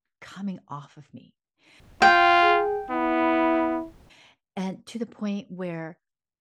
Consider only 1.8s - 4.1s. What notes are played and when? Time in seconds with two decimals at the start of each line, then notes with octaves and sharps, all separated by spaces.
2.02 F4 G5
2.43 G#4
2.90 B3 E4